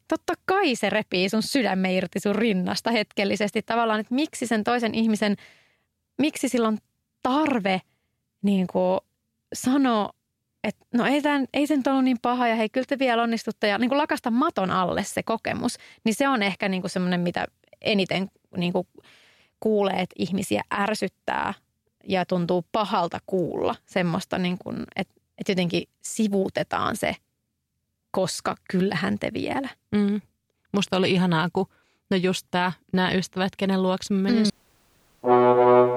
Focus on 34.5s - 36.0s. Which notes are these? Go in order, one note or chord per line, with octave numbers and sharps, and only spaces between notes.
B2
B2